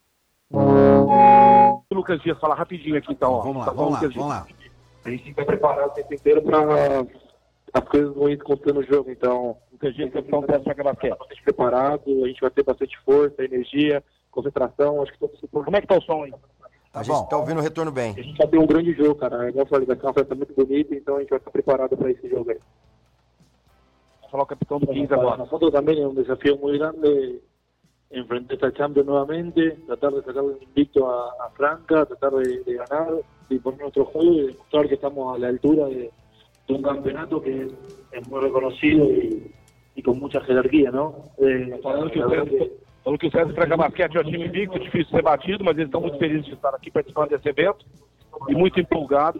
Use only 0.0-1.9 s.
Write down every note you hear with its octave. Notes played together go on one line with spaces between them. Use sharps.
G#2 C#3
B2 G3 A4 C#5 G#5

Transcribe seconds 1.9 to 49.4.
o Lucas Dias falar rapidinho aqui, então. ó. Vamos lá, Tá bom, vamos lá, vamos Dias. lá. A gente tem que estar preparado o tempo inteiro para as coisas ruins acontecer no jogo. Então, Lucas Dias, do Praga Basquete. bastante preparado, a gente vai ter bastante força, energia, concentração. Acho que todo mundo Como é que tá o som aí? A gente tá ouvindo o retorno bem. A gente vai ter um grande jogo, cara. Igual eu falei, vai ser uma festa muito bonita, então a gente vai estar preparado para esse jogo aí. Falar o capitão do 15 agora. Para nosotros también es un desafío muy grande enfrentar esta Champions nuevamente, tratar de sacar un invicto a, a Franca, tratar de, de ganar, de poner nuestro juego y demostrar que estamos a la altura de, de un campeonato que es, es muy reconocido y, y con mucha jerarquía, ¿no? Eh, Falando que o César, que- falando que o César Praga Basquete é um time invicto, difícil de ser batido, mas eles estão muito felizes de estar aqui participando desse evento e muito empolgado.